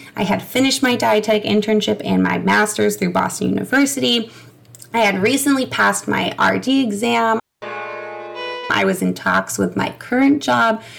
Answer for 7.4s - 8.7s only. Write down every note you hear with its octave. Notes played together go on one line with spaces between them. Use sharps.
A#2 G#3 A3
B4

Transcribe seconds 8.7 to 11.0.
I was in talks with my current job